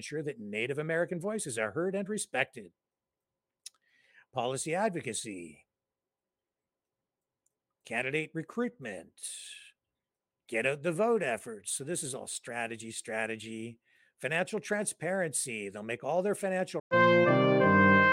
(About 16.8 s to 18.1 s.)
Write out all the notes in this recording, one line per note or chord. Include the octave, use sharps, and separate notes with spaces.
A#2 F3 C5
C3 D#3 G3 D5
G2 D#3 G3 C5